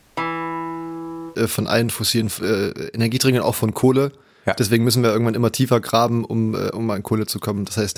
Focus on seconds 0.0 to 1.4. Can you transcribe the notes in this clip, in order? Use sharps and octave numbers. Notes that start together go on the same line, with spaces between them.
E3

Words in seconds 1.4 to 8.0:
äh, von allen fossilen äh, Energieträgern, auch von Kohle. Ja. Deswegen müssen wir irgendwann immer tiefer graben, um, äh, um an Kohle zu kommen. Das heißt,